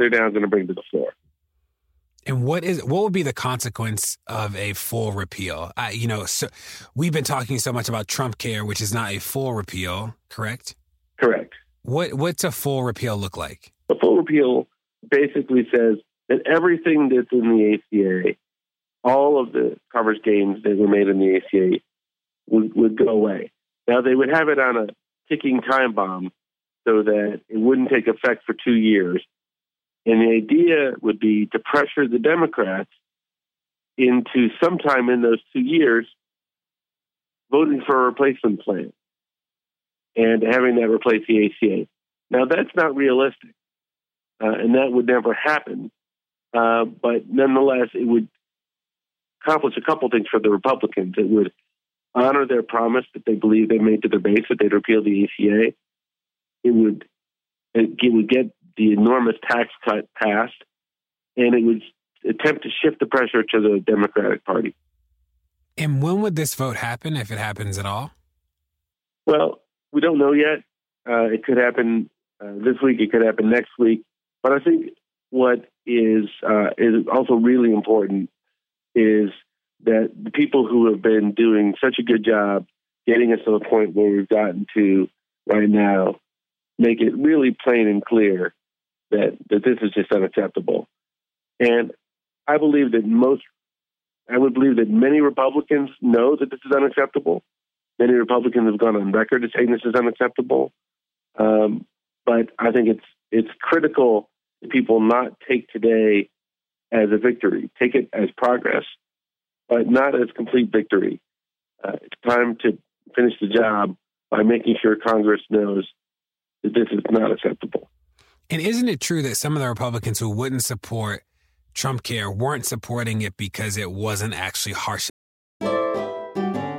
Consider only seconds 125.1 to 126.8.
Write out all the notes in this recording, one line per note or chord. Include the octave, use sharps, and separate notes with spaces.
E4 A4 C5 D5
G4 B4 D#5 E5
G3 F#4 G4
D3 C#4 D4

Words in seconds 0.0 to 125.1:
they're now going to bring to the floor. And what is what would be the consequence of a full repeal? I, you know, so we've been talking so much about Trump Care, which is not a full repeal, correct? Correct. What what's a full repeal look like? A full repeal basically says that everything that's in the ACA, all of the coverage gains that were made in the ACA, would, would go away. Now, they would have it on a ticking time bomb so that it wouldn't take effect for two years. And the idea would be to pressure the Democrats into sometime in those two years voting for a replacement plan and having that replace the ACA. Now, that's not realistic, uh, and that would never happen. Uh, but nonetheless, it would accomplish a couple things for the Republicans. It would honor their promise that they believe they made to their base that they'd repeal the ACA. It would it would get the enormous tax cut passed, and it would attempt to shift the pressure to the Democratic Party. And when would this vote happen, if it happens at all? Well, we don't know yet. Uh, it could happen uh, this week. It could happen next week. But I think what is uh, is also really important is that the people who have been doing such a good job getting us to the point where we've gotten to right now make it really plain and clear that that this is just unacceptable. And I believe that most, I would believe that many Republicans know that this is unacceptable. Many Republicans have gone on record to saying this is unacceptable. Um, but I think it's it's critical that people not take today as a victory, take it as progress, but not as complete victory. Uh, it's time to finish the job by making sure Congress knows that this is not acceptable. And isn't it true that some of the Republicans who wouldn't support Trump Care weren't supporting it because it wasn't actually harsh